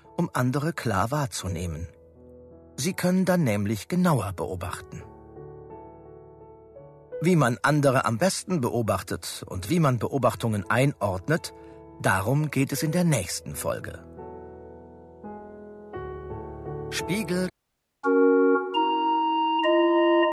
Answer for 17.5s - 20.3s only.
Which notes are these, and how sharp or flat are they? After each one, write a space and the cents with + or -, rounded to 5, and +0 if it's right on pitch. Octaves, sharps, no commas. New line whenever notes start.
C#4 +0 F#4 +0 A#4 +0
E4 -40 A#5 +0
F4 -40 D#5 -10 A#5 +0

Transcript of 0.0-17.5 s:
um andere klar wahrzunehmen. Sie können dann nämlich genauer beobachten. Wie man andere am besten beobachtet und wie man Beobachtungen einordnet, darum geht es in der nächsten Folge. Spiegel